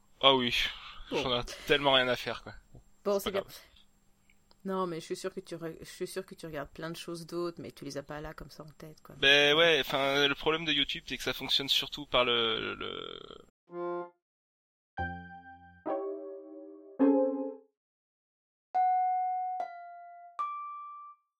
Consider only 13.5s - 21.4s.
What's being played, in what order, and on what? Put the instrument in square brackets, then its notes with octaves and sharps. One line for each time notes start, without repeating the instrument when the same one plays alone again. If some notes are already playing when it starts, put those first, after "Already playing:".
[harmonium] F3
[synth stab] F2 G5 G6
D#4 E4 G4 C#5
C4 C#4 G#4 A4 C5 G#5
[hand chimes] F#5
F5
D6